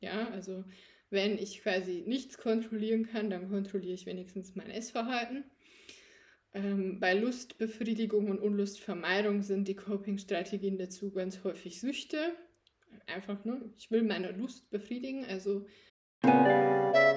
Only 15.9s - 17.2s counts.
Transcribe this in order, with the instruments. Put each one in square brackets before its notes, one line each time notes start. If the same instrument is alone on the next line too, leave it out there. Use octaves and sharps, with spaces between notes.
[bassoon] A#2 [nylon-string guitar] C#3 B3 [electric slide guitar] C4 G#5
[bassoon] G3 [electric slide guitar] D5 F5
[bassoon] C#3 [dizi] E5